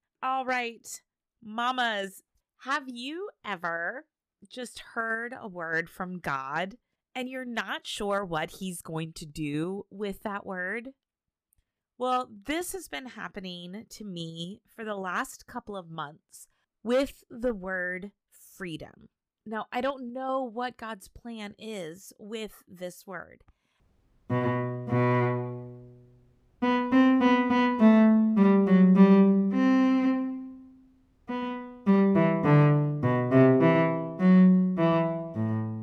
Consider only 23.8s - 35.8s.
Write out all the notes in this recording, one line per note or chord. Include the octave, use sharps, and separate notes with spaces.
B2
B2
B3
C4
B3
B3
A3
G3
F#3
G3
C4
B3
G3
E3
D3
B2
C3
E3
F#3
E3
A2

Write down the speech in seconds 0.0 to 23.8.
All right, mamas, have you ever just heard a word from God and you're not sure what he's going to do with that word? Well, this has been happening to me for the last couple of months with the word freedom. Now, I don't know what God's plan is with this word,